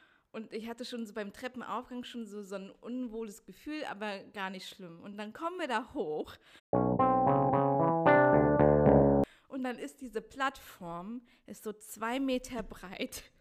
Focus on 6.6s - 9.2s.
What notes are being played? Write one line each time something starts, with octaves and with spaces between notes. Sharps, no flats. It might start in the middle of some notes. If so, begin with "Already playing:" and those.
B1 C#4
B1 C4
C#3
C#3
E3
C3 D4
D2
D2
C#2